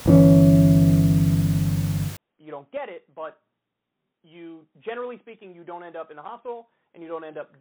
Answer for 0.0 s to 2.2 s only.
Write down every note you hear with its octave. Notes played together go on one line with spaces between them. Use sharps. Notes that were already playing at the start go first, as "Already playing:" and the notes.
G1 E3 C#4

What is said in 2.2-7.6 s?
you don't get it, but you, generally speaking, you don't end up in the hospital and you don't end up